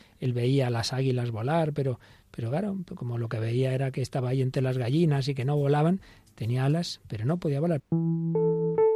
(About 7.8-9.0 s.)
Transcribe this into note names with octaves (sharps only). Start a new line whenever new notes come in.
E3
A4
A4